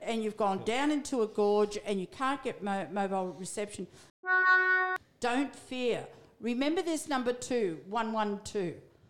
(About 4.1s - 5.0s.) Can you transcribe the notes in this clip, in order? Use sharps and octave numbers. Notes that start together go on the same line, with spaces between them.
F#4
F#4